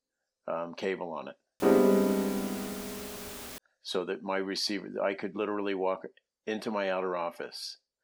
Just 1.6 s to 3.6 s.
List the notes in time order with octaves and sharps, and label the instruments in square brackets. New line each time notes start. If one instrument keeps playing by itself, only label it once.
[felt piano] G3 G#3 B3 C4 D4 E4